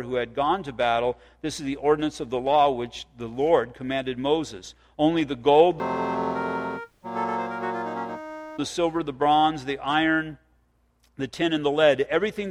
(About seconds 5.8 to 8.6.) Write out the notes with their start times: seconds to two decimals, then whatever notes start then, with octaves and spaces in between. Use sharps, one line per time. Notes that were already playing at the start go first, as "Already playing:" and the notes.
Already playing: F2 C3 F#3 A3 C5
6.35 A#4
7.04 A#2 F#3 A#3
7.15 A4
7.27 A4
7.38 C5
7.50 A#4
7.62 F#4
7.74 F4
7.85 D#4
7.96 C#4
8.08 D#4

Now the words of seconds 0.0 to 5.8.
who had gone to battle, This is the ordinance of the law which the Lord commanded Moses. Only the gold,